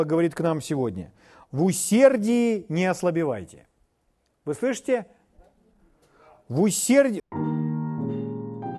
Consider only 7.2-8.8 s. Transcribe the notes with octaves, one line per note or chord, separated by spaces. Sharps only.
G2 D#3 G3 A#3 A#5
A#2 G#3 C#4
C3 F3 G5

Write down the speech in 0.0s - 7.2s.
говорит к нам сегодня. В усердии не ослабевайте. Вы слышите? В усердии,